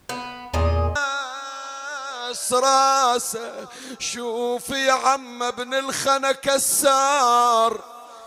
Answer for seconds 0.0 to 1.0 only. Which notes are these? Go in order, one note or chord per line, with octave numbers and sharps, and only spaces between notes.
B3
E2 A#2 G#4 D#5